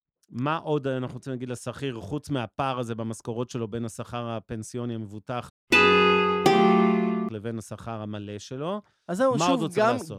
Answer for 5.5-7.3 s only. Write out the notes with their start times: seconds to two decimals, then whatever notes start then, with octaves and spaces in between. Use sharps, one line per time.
5.72 F#2 G#4 B4 A5
6.46 F#3 A3 F4 G4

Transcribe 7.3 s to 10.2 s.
לבין השכר המלא שלו? אז זהו, עוד שוב, צריך גם?